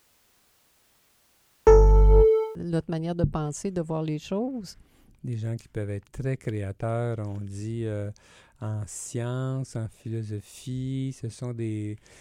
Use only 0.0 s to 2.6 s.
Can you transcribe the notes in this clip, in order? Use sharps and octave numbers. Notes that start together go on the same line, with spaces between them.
G1 A4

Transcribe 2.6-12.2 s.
de notre manière de penser, de voir les choses. Des gens qui peuvent être très créateurs, on dit, euh, en sciences, en philosophie. Ce sont des,